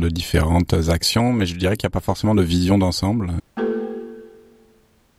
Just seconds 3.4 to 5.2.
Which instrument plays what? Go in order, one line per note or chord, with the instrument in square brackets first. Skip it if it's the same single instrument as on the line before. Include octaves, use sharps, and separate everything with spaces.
[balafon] A3 A#3 F4 G4 A4 B4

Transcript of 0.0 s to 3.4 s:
de différentes actions, mais je dirais qu'il n'y a pas forcément de vision d'ensemble.